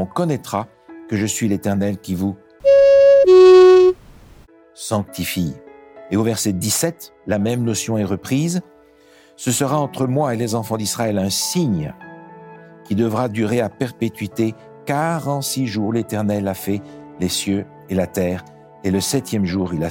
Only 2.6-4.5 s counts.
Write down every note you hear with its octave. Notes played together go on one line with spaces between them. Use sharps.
C#5
F#4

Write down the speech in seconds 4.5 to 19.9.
sanctifie. Et au verset 17, la même notion est reprise. Ce sera entre moi et les enfants d'Israël un signe qui devra durer à perpétuité, car en six jours l'Éternel a fait les cieux et la terre, et le septième jour il a